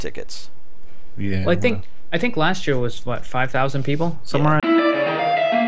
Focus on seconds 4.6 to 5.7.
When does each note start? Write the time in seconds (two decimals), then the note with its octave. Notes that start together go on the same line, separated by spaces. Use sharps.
4.64 E4
4.79 D5
4.94 C#3
5.07 D#3
5.19 F5
5.38 E5
5.52 A#3